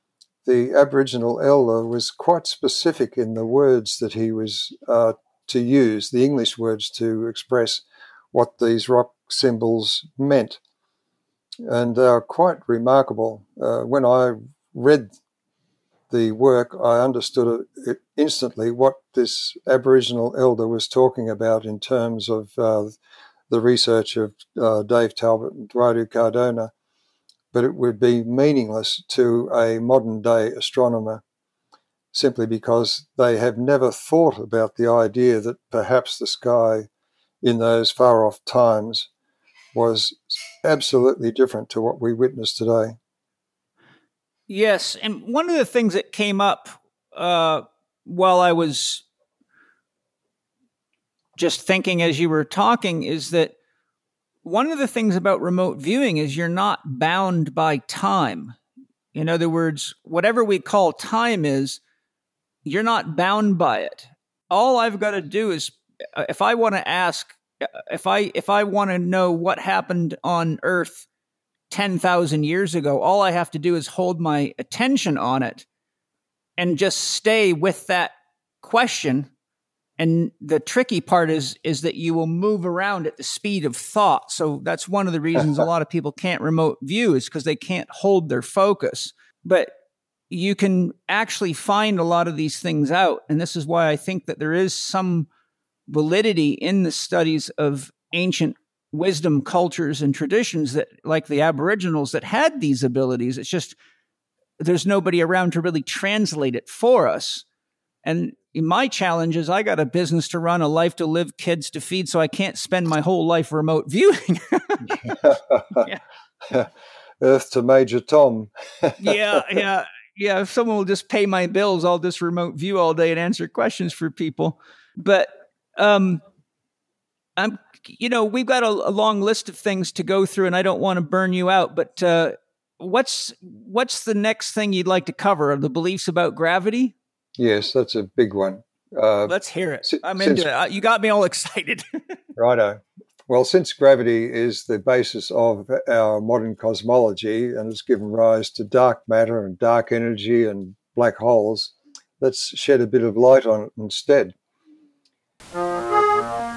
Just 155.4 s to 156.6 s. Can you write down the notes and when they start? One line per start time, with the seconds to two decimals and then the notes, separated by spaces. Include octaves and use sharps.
155.53 F3
155.72 A#2
155.91 G#4
156.10 A#2
156.29 A#3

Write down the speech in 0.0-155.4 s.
the Aboriginal elder was quite specific in the words that he was uh, to use the English words to express what these rock symbols meant. And they are quite remarkable. Uh, when I read the work, I understood instantly what this Aboriginal elder was talking about in terms of uh, the research of uh, Dave Talbot and Dwardu Cardona, but it would be meaningless to a modern day astronomer simply because they have never thought about the idea that perhaps the sky in those far off times was absolutely different to what we witness today. Yes, and one of the things that came up uh, while I was just thinking as you were talking is that one of the things about remote viewing is you're not bound by time. In other words, whatever we call time is, you're not bound by it. All I've got to do is uh, if I want to ask if I if I want to know what happened on earth 10,000 years ago, all I have to do is hold my attention on it and just stay with that question. And the tricky part is is that you will move around at the speed of thought. So that's one of the reasons a lot of people can't remote view is because they can't hold their focus. But you can actually find a lot of these things out. And this is why I think that there is some validity in the studies of ancient wisdom cultures and traditions that, like the Aboriginals, that had these abilities. It's just there's nobody around to really translate it for us. And my challenge is I got a business to run, a life to live, kids to feed, so I can't spend my whole life remote viewing. Earth to Major Tom. yeah, yeah yeah, if someone will just pay my bills, I'll just remote view all day and answer questions for people. But um, I'm you know, we've got a, a, long list of things to go through, and I don't want to burn you out. But uh, what's what's the next thing you'd like to cover? Are the beliefs about gravity? Yes, that's a big one. Uh, Let's hear it. I'm into it. Uh, you got me all excited. righto. Well, since gravity is the basis of our modern cosmology and has given rise to dark matter and dark energy and black holes, let's shed a bit of light on it instead.